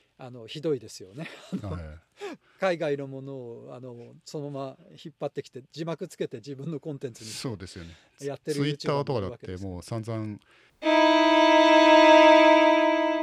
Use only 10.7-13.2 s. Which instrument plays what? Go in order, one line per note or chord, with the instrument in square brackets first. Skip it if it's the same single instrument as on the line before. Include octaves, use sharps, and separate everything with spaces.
[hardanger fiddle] D#4 E4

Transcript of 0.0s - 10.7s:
あのひどいですよね。海外のものをあのそのまま引っ張ってきて字幕つけて自分のコンテンツにそうですよねやってるツイッターとかだってもう散々